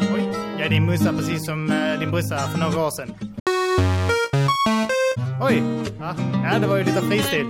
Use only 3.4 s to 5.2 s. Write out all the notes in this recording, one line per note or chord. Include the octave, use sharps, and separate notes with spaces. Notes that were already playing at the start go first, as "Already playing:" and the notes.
F#4
F#2
A#4
C#3
C#6
A3
C5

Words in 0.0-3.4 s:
Oj. Ja, din mussa precis som eh, din brorsa för några år sedan.